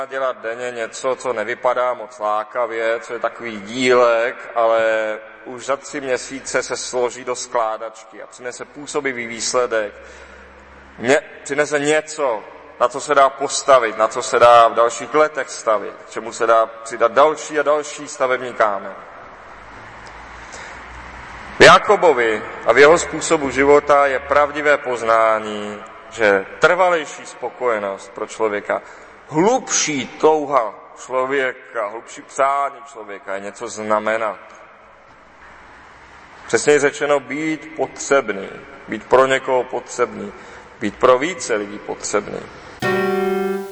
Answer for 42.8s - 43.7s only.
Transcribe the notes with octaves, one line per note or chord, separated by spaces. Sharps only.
G3 F#4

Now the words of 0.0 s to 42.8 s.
dělat denně něco, co nevypadá moc lákavě, co je takový dílek, ale už za tři měsíce se složí do skládačky a přinese působivý výsledek. Ně, přinese něco, na co se dá postavit, na co se dá v dalších letech stavit, k čemu se dá přidat další a další stavební kámen. V Jakobovi a v jeho způsobu života je pravdivé poznání, že trvalejší spokojenost pro člověka, hlubší touha člověka, hlubší přání člověka je něco znamenat. Přesně řečeno být potřebný, být pro někoho potřebný, být pro více lidí potřebný.